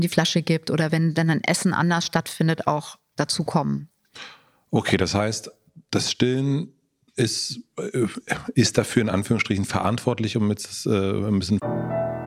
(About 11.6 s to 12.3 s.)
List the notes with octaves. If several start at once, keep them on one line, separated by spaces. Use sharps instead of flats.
E1 E2 B2 A3 D5
E5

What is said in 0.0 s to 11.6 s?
die Flasche gibt oder wenn dann ein Essen anders stattfindet, auch dazu kommen. Okay, das heißt, das Stillen ist, äh, ist dafür in Anführungsstrichen verantwortlich, um jetzt äh, ein bisschen